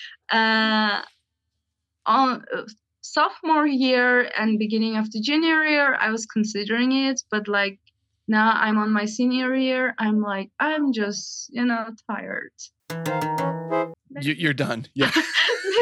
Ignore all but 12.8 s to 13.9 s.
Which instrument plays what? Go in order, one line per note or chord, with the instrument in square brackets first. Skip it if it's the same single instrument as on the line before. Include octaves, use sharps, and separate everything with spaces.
[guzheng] E3
[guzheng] D#3 [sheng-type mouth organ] C5 F5
[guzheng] D#3
[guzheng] E3 [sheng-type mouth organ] C#4
[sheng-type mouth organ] E4 G#4 C5